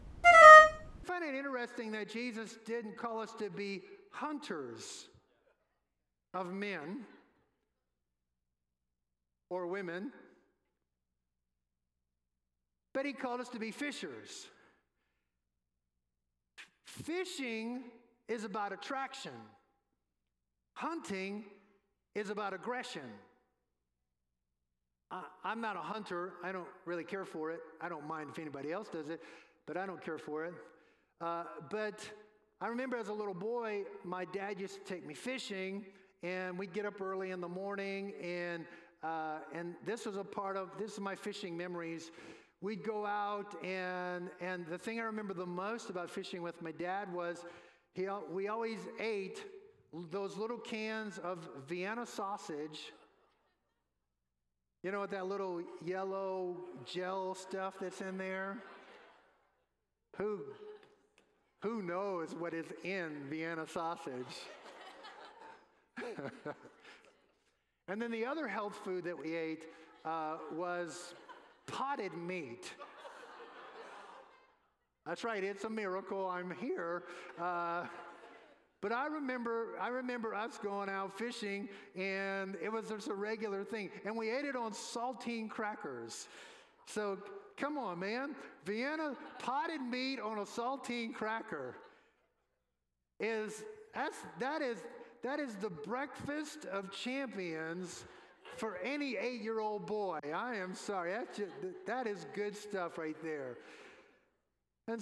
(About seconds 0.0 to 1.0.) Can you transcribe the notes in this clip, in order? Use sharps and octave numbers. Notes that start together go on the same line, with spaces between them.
F5
E5
D#5